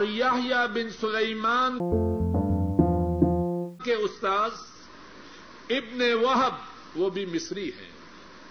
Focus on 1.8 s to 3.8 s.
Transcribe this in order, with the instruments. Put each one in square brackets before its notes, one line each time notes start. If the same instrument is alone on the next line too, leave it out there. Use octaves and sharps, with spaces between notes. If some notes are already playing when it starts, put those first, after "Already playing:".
Already playing: [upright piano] F3
[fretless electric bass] F2 [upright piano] A3
[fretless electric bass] F2
[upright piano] G2
[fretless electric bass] F2
[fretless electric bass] E2 [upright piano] F3
[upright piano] F3